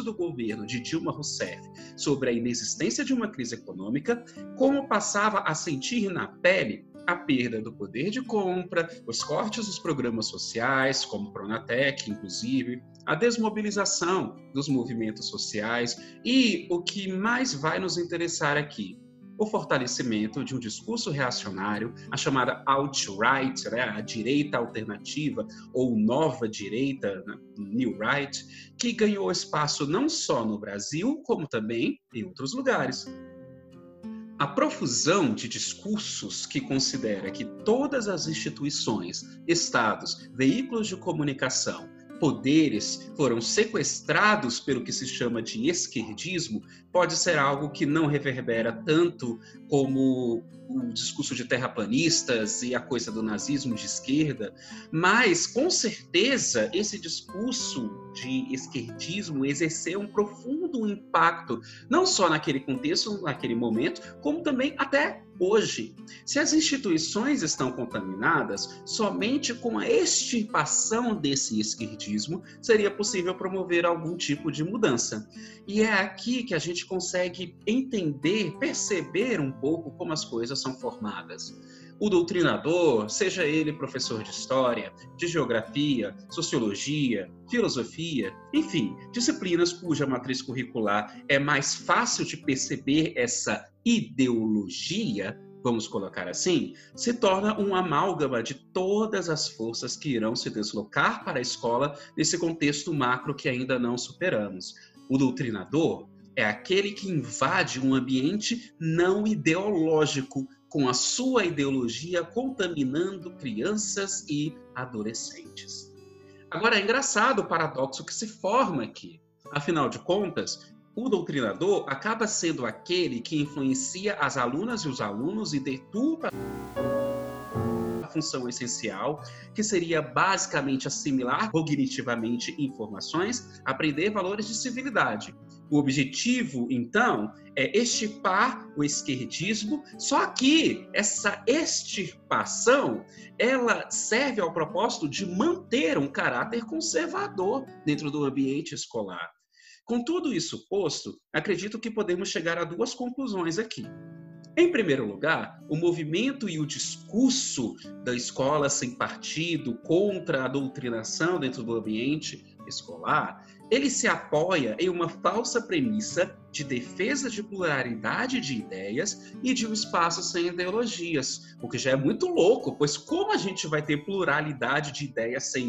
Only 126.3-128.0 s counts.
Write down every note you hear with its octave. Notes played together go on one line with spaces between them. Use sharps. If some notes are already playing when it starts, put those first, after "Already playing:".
Already playing: C2 A#2 G3 A#3 D4
C#2 B2 G#3 B3 D4 C#5
A#1 A#2 F3 A3